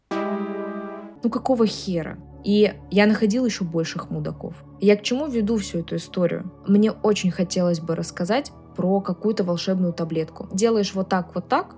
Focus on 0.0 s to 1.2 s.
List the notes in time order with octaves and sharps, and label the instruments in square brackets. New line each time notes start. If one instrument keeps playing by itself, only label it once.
[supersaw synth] G3 G#3 E4 [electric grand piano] G4 D#5